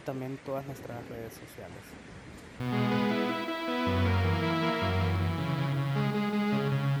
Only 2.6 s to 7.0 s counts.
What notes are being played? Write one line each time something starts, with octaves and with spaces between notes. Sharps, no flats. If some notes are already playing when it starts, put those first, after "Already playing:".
Already playing: B2
G#3
B3
E4
E4
E4
B3
F#2
A#3
E3
E4
A#3
F#2
E3
E3
C#3
C#3
C#3
G#3
G#3
G#3
C#3
C#3